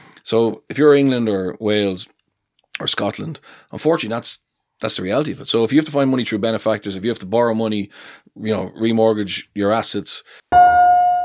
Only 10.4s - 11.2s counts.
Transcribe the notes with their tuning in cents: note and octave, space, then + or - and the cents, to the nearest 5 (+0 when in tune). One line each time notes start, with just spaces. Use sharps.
F5 +40